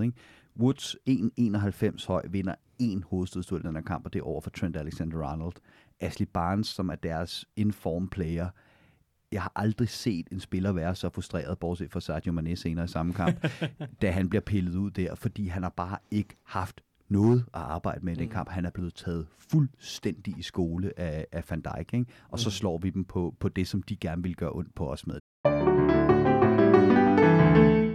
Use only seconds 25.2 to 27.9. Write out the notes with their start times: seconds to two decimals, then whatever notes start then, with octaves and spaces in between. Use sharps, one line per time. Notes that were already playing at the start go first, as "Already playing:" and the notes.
25.45 D2 D5
25.61 F#3
25.67 F#4
25.78 D2
25.89 E4
25.94 D3
26.09 A2 F#4
26.25 C4 G4
26.42 A2 F#4
26.58 G3 E4
26.74 G2 F#4
26.90 B3
26.96 G4
27.06 G2
27.18 E3 A4
27.39 D2
27.55 A3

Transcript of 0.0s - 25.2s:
Ikke? Woods 1,91 høj vinder en hovedstødstød i den her kamp, og det er over for Trent Alexander-Arnold. Ashley Barnes, som er deres inform player, jeg har aldrig set en spiller være så frustreret, bortset fra Sergio Mane senere i samme kamp, da han bliver pillet ud der, fordi han har bare ikke haft noget at arbejde med i den mm. kamp. Han er blevet taget fuldstændig i skole af, af Van Dijk, ikke? og så mm. slår vi dem på, på det, som de gerne vil gøre ondt på os med.